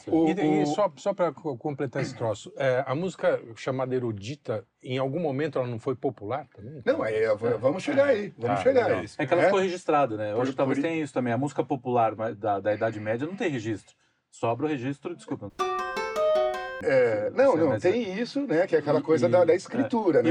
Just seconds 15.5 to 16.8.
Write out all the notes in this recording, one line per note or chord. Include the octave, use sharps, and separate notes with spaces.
F#4 D6
C5
A4
D#5
F#4
C5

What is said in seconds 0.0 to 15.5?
O- E, e só, só para completar esse troço, é, a música chamada erudita, em algum momento ela não foi popular também? Não, aí, vou- vamos chegar aí, vamos Tá, chegar legal. aí. É que ela É? ficou registrada, né? Hoje Por- talvez por- tenha isso também. A música popular da, da Idade Média não tem registro. Sobra o registro, desculpa.